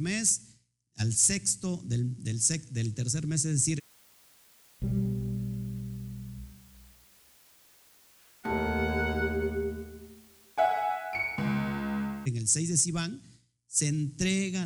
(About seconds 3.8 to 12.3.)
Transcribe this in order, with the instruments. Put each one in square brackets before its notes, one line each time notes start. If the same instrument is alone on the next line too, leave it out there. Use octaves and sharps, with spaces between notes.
[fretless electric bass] B1 G3
[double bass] D#2 [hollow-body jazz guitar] A2 [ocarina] G4 [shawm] F#5
[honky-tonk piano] E5 F#5 G#5
C#7 D7
C#2